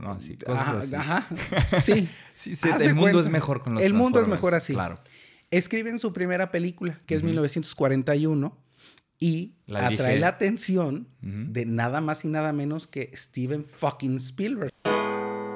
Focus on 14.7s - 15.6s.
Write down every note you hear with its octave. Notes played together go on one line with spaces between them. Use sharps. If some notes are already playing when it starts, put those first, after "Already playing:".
A2 G#3 B3